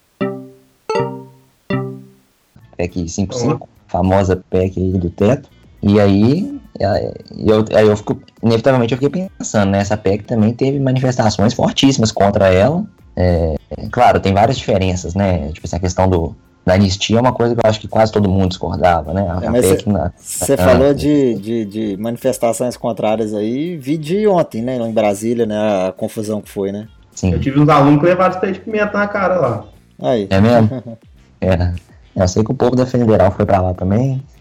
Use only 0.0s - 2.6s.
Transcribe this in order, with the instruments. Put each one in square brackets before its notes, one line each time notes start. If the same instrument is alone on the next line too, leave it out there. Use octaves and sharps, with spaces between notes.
[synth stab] C3 G3
A4
C3 G3 A#4
C3 G3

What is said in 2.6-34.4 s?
A PEC 55, famosa PEC aí do teto. E aí, eu, aí eu fico, inevitavelmente eu fiquei pensando, né? Essa PEC também teve manifestações fortíssimas contra ela. É, claro, tem várias diferenças, né? Tipo assim, a questão do, da anistia é uma coisa que eu acho que quase todo mundo discordava, né? A, É, Você Ah, falou de, de, de manifestações contrárias aí, vi de ontem, né? Lá em Brasília, né? A confusão que foi, né? Sim, Eu tive uns alunos que levaram spray de pimenta na cara lá. Aí. É mesmo? é. Eu sei que o povo da Federal foi pra lá também.